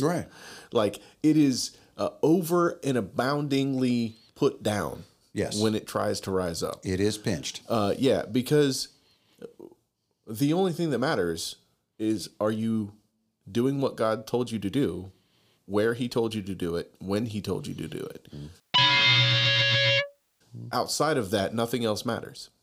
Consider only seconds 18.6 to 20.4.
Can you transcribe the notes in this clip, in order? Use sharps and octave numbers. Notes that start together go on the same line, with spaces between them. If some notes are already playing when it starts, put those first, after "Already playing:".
C#5 B5